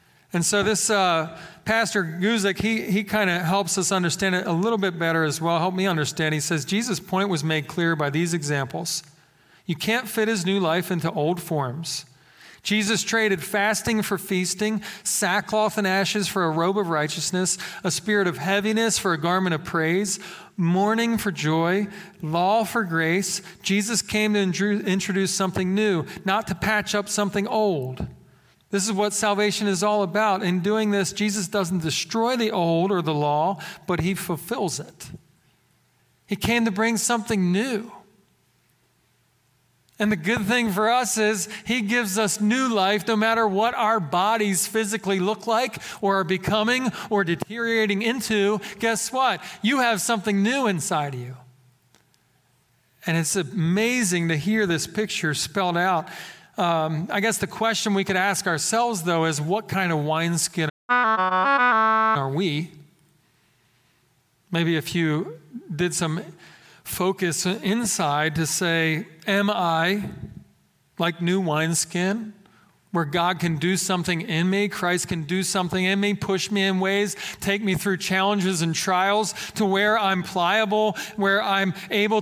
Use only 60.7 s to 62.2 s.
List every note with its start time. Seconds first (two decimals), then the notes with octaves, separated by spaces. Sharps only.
60.90 B3
61.04 A3
61.17 F#3
61.31 F#3
61.45 C#4
61.58 B3
61.72 A3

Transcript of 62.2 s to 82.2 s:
are we? Maybe if you did some focus inside to say, Am I like new wineskin? where God can do something in me, Christ can do something in me, push me in ways, take me through challenges and trials to where I'm pliable, where I'm able